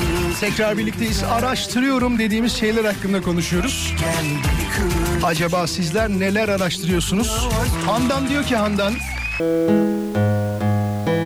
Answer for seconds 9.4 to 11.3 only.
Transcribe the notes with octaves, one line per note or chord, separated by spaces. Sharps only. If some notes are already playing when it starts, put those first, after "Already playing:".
Already playing: E3
G#3
G#2
G#2
E3